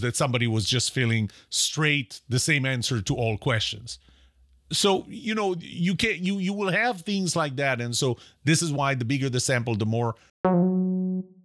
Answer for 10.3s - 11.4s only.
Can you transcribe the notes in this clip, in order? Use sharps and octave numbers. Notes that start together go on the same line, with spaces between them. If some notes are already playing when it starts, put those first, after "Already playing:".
F#3
F3
F#3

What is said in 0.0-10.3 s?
that somebody was just filling straight the same answer to all questions. So you know, you can you you will have things like that, and so this is why the bigger the sample, the more